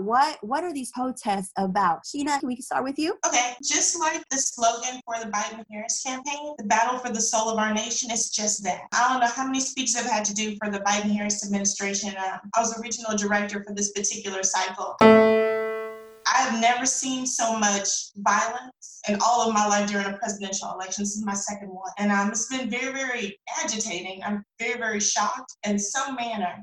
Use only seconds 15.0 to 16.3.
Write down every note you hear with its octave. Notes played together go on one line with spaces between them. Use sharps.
A3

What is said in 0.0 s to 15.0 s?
What what are these protests about? Sheena, can we start with you? Okay, just like the slogan for the Biden Harris campaign, the battle for the soul of our nation is just that. I don't know how many speeches I've had to do for the Biden Harris administration. Uh, I was a regional director director for this particular cycle.